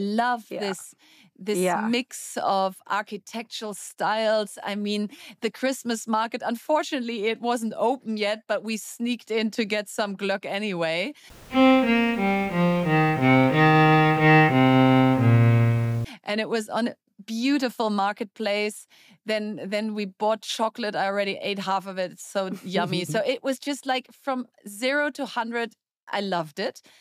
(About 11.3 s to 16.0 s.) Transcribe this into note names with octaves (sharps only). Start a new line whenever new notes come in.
C4
A#3
G3
F3
D#3
C3
D#3
D#3
C3
A#2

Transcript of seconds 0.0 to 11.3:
love yeah. this this yeah. mix of architectural styles i mean the christmas market unfortunately it wasn't open yet but we sneaked in to get some glögg anyway